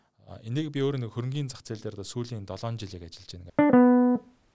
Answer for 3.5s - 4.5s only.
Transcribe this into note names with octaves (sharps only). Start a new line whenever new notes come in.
D4
B3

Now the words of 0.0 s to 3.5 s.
А энийг би өөрөө нэг хөрөнгөний зах зээл дээр одоо сүүлийн 7 жилийг ажиллаж байна